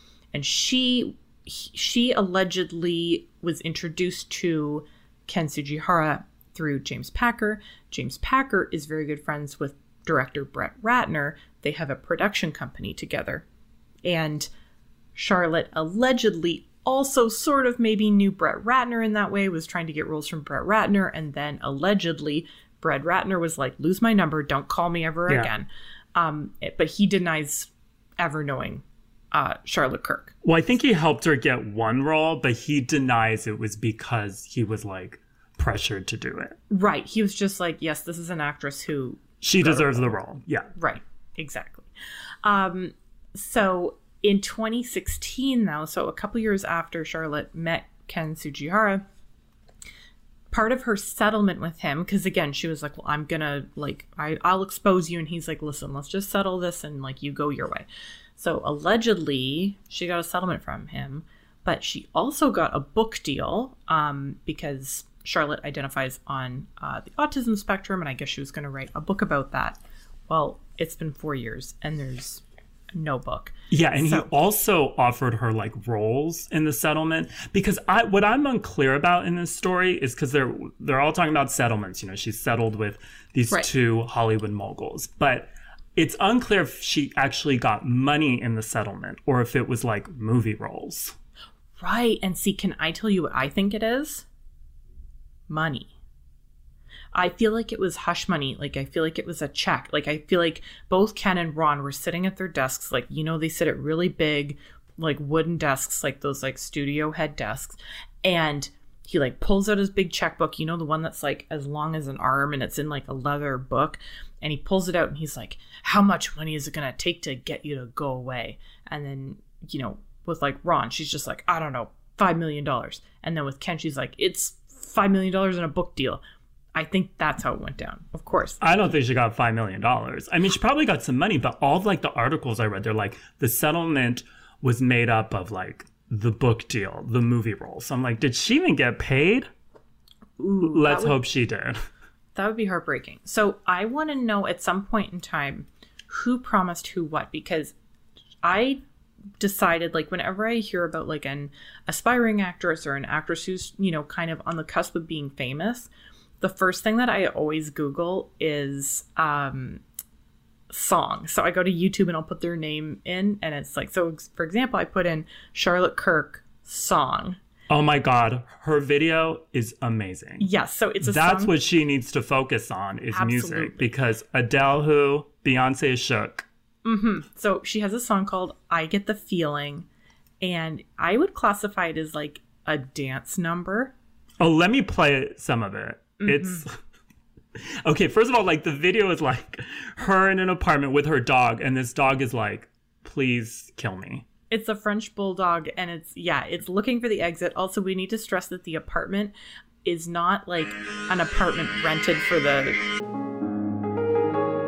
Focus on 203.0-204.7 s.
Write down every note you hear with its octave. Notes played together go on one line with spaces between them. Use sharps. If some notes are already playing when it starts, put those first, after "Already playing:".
Already playing: A#2 G#3 G#4
C#4
G#2
G#2
G#4
A#3 A#4
G#4
D#3
A#4
G#4 C#5
A#3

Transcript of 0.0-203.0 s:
And she she allegedly was introduced to Ken Tsujihara through James Packer. James Packer is very good friends with director Brett Ratner, they have a production company together. And Charlotte allegedly also sort of maybe knew Brett Ratner in that way, was trying to get roles from Brett Ratner, and then allegedly Brett Ratner was like, lose my number, don't call me ever Yeah. again. Um, but he denies ever knowing uh, Charlotte Kirk. Well, I think he helped her get one role, but he denies it was because he was like pressured to do it. Right. He was just like, yes, this is an actress who She deserves the role. Yeah. Right, exactly. Um, so in 2016, though, so a couple years after Charlotte met Ken Tsujihara, part of her settlement with him, because again, she was like, "Well, I'm gonna like, I, I'll expose you," and he's like, "Listen, let's just settle this, and like, you go your way." So allegedly, she got a settlement from him, but she also got a book deal um, because Charlotte identifies on uh, the autism spectrum, and I guess she was going to write a book about that. Well, it's been four years, and there's no book. Yeah, and So- he also offered her like roles in the settlement because I what I'm unclear about in this story is because they're they're all talking about settlements. You know, she's settled with these Right. two Hollywood moguls, but it's unclear if she actually got money in the settlement or if it was like movie roles. Right. And see, can I tell you what I think it is? Money. I feel like it was hush money. Like, I feel like it was a check. Like, I feel like both Ken and Ron were sitting at their desks. Like, you know, they sit at really big, like, wooden desks, like those, like, studio head desks. And he, like, pulls out his big checkbook, you know, the one that's, like, as long as an arm and it's in, like, a leather book. And he pulls it out and he's like, How much money is it going to take to get you to go away? And then, you know, with, like, Ron, she's just like, I don't know, $5 million. And then with Ken, she's like, It's $5 million in a book deal. I think that's how it went down. Of course. I don't think she got five million dollars. I mean, she probably got some money, but all of like the articles I read, they're like the settlement was made up of like the book deal, the movie roles. So I'm like, did she even get paid? Let's would- hope she did. That would be heartbreaking. So I want to know at some point in time who promised who what because I decided like whenever I hear about like an aspiring actress or an actress who's, you know, kind of on the cusp of being famous, the first thing that I always Google is um song. So I go to YouTube and I'll put their name in and it's like so for example, I put in Charlotte Kirk song. Oh my god, her video is amazing. Yes, so it's a That's song what she needs to focus on is music because Adele who, Beyonce is shook. Mm-hmm. So she has a song called I Get the Feeling, and I would classify it as like a dance number. Oh, let me play some of it. Mm-hmm. It's okay. First of all, like the video is like her in an apartment with her dog, and this dog is like, "Please kill me." It's a French bulldog, and it's, yeah, it's looking for the exit. Also, we need to stress that the apartment is not like an apartment rented for the